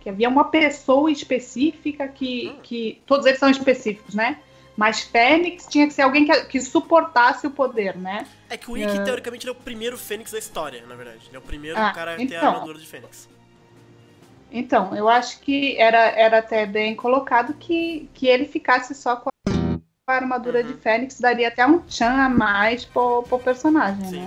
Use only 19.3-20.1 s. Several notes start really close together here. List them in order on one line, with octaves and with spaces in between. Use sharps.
G3 A#2 E2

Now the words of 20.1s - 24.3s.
a armadura Uhum. de Fênix, daria até um tchan a mais pro, pro personagem, Sim, né?